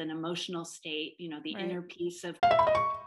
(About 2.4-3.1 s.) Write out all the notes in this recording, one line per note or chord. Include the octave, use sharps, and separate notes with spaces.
F5
E5
B5
D#5
C#6